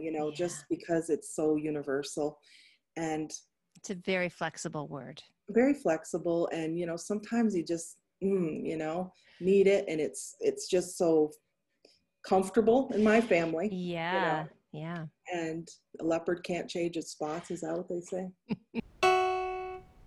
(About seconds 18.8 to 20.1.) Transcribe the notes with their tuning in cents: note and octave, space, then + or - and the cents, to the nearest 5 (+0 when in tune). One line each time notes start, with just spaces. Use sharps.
F#4 +5 E5 +0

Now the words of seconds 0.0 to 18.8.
you know, yeah. just because it's so universal. And it's a very flexible word. Very flexible. And, you know, sometimes you just, mm, you know, need it. And it's, it's just so comfortable in my family. Yeah. You know? Yeah. And a leopard can't change its spots. Is that what they say?